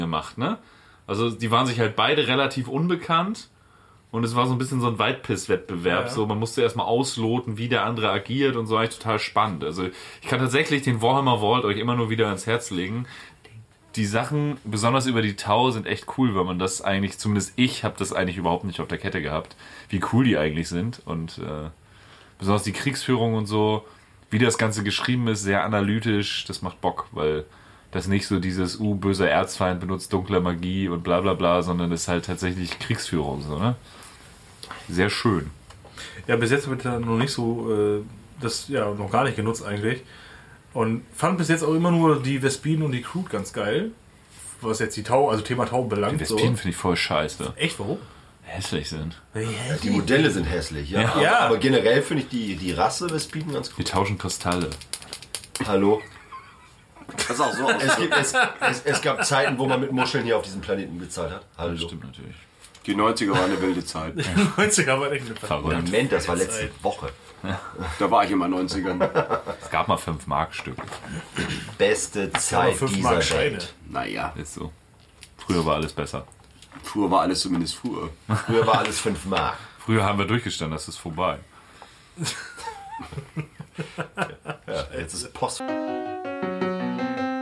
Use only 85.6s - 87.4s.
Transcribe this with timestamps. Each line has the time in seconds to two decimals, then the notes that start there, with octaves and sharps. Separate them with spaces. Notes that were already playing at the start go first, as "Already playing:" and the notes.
Already playing: C4
85.68 D#4
85.87 F#4
86.05 F#4
86.25 C#4
86.42 F#3
86.61 F#3
86.80 B2
86.98 C4
87.17 C4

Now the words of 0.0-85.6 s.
gemacht, ne? Also die waren sich halt beide relativ unbekannt und es war so ein bisschen so ein Weitpiss-Wettbewerb. Ja, ja. So, man musste erstmal ausloten, wie der andere agiert und so eigentlich total spannend. Also ich kann tatsächlich den Warhammer Vault euch immer nur wieder ans Herz legen. Die Sachen, besonders über die Tau, sind echt cool, weil man das eigentlich, zumindest ich habe das eigentlich überhaupt nicht auf der Kette gehabt, wie cool die eigentlich sind und äh, besonders die Kriegsführung und so, wie das Ganze geschrieben ist, sehr analytisch, das macht Bock, weil das nicht so dieses, uh, böser Erzfeind benutzt dunkle Magie und bla bla bla, sondern ist halt tatsächlich Kriegsführung, so, ne? Sehr schön. Ja, bis jetzt wird ja noch nicht so, äh, das ja noch gar nicht genutzt eigentlich. Und fand bis jetzt auch immer nur die Vespinen und die Crude ganz geil. Was jetzt die Tau, also Thema Tau belangt. Die So. Vespinen finde ich voll scheiße. Echt, warum? Hässlich sind. Die Modelle sind hässlich, ja. Ja. Aber, Ja. aber generell finde ich die, die Rasse Vespiden ganz Die cool. tauschen Kristalle. Hallo. Das ist auch so. Es, gibt, es, es, es gab Zeiten, wo man mit Muscheln hier auf diesem Planeten bezahlt hat. Hallo. Das stimmt natürlich. Die 90er waren eine wilde Zeit. 90er war echt eine Verrückt. Moment, das war letzte Zeit. Woche. Da war ich immer 90ern. Es gab mal 5 Mark-Stücke. Beste Aber Zeit 5 dieser Mark Scheine. Welt. Naja, Ist so. Früher war alles besser. früher war alles zumindest früher. Früher war alles 5 Mark. Früher haben wir durchgestanden, das ist vorbei. Ja, jetzt ist Post